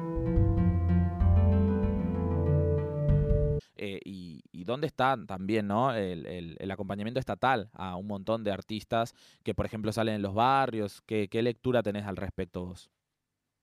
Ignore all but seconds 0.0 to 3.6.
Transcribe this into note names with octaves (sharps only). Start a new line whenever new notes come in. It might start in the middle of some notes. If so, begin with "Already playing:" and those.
Already playing: E3
B2
F3
G2
F2 F3
F3
F2 G3
A3
C4
B3
F2 A3
F3
E3
D3
D3
D3
G2 D3
A2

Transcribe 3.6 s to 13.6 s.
Eh, y, dónde está también ¿no? El, acompañamiento estatal a un montón de artistas que, por ejemplo, salen en los barrios. ¿Qué, lectura tenés al respecto vos?